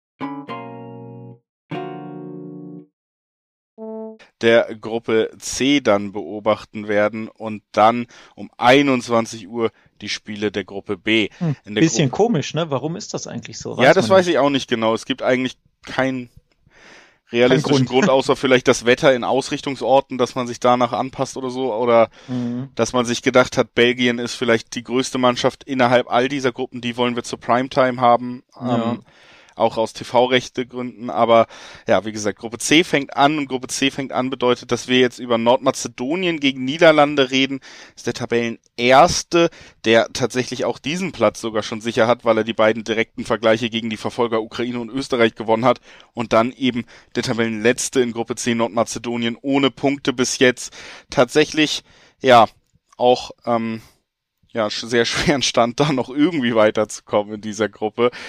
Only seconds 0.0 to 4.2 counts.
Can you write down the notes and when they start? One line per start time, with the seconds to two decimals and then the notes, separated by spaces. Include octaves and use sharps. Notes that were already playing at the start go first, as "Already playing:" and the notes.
0.21 D3 C#4 B5
0.48 B1 B2 A#3 C#4 C6
1.71 D3 F3 F#3 A#3 F4 F#4
3.79 A3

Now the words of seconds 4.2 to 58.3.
der Gruppe C dann beobachten werden und dann um 21 Uhr die Spiele der Gruppe B. Hm, bisschen Gruppe komisch, ne? Warum ist das eigentlich so? Weiß ja, das weiß ich auch nicht genau. Es gibt eigentlich kein realistischen Grund. Grund. außer vielleicht das Wetter in Ausrichtungsorten, dass man sich danach anpasst oder so, oder mhm. dass man sich gedacht hat, Belgien ist vielleicht die größte Mannschaft innerhalb all dieser Gruppen, die wollen wir zur Primetime haben. Ja. Ähm, auch aus TV-Rechte-Gründen. Aber ja, wie gesagt, Gruppe C fängt an und Gruppe C fängt an bedeutet, dass wir jetzt über Nordmazedonien gegen Niederlande reden. Das ist der Tabellenerste, der tatsächlich auch diesen Platz sogar schon sicher hat, weil er die beiden direkten Vergleiche gegen die Verfolger Ukraine und Österreich gewonnen hat. Und dann eben der Tabellenletzte in Gruppe C Nordmazedonien ohne Punkte bis jetzt. Tatsächlich, ja, auch ähm, ja, sehr schweren Stand, da noch irgendwie weiterzukommen in dieser Gruppe.